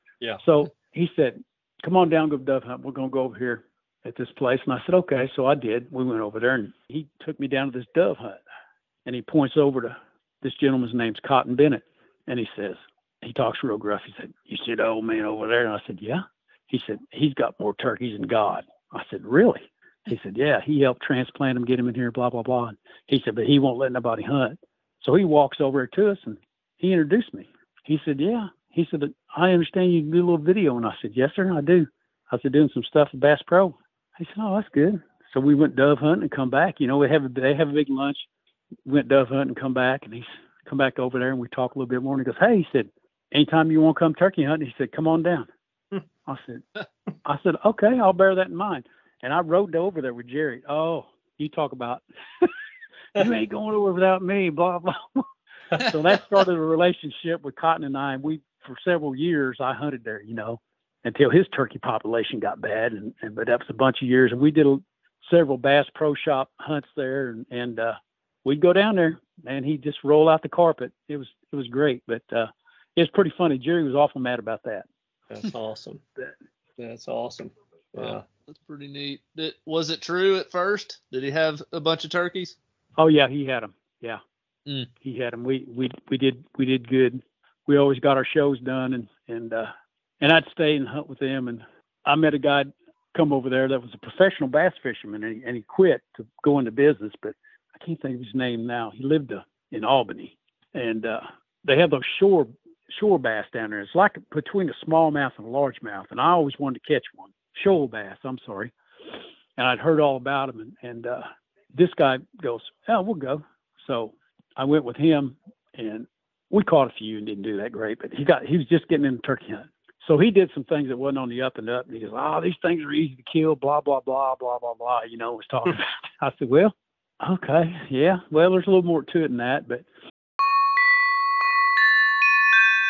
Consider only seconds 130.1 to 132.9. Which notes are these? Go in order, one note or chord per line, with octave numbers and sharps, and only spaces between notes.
C#6
B6
C#6
A6
D#7
G6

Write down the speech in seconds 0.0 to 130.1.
Yeah. So he said, "Come on down, go dove hunt. We're gonna go over here at this place." And I said, "Okay." So I did. We went over there, and he took me down to this dove hunt, and he points over to this gentleman's name's Cotton Bennett, and he says, he talks real gruff. He said, "You see the old man over there?" And I said, "Yeah." He said, "He's got more turkeys than God." I said, "Really?" He said, Yeah, he helped transplant them, get them in here, blah, blah, blah. And he said, But he won't let nobody hunt. So he walks over to us and he introduced me. He said, Yeah. He said, I understand you do a little video. And I said, Yes, sir, I do. I said, Doing some stuff with Bass Pro. He said, Oh, that's good. So we went dove hunting and come back. You know, we have a, they have a big lunch. We went dove hunting and come back. And he's come back over there and we talk a little bit more. And he goes, Hey, he said, Anytime you want to come turkey hunting, he said, Come on down. I said, I said, okay, I'll bear that in mind. And I rode over there with Jerry. Oh, you talk about you ain't going over without me, blah blah. blah. so that started a relationship with Cotton and I. And we for several years I hunted there, you know, until his turkey population got bad. And, and but that was a bunch of years. And we did a, several Bass Pro Shop hunts there, and, and uh, we'd go down there, and he'd just roll out the carpet. It was it was great, but uh, it was pretty funny. Jerry was awful mad about that. That's awesome. That's awesome. Yeah. Wow, that's pretty neat. Did, was it true at first? Did he have a bunch of turkeys? Oh yeah, he had them. Yeah, Mm. he had them. We we we did we did good. We always got our shows done, and and uh, and I'd stay and hunt with them. And I met a guy come over there that was a professional bass fisherman, and he, and he quit to go into business, but I can't think of his name now. He lived uh, in Albany, and uh, they have those shore shore bass down there. It's like between a smallmouth and a largemouth, and I always wanted to catch one. Shoal bass, I'm sorry. And I'd heard all about them, and, and uh, this guy goes, "Oh, we'll go." So I went with him, and we caught a few and didn't do that great. But he got he was just getting into turkey hunt, so he did some things that wasn't on the up and up. And he goes, "Oh, these things are easy to kill." Blah blah blah blah blah blah. You know, was talking about. I said, "Well, okay, yeah. Well, there's a little more to it than that." But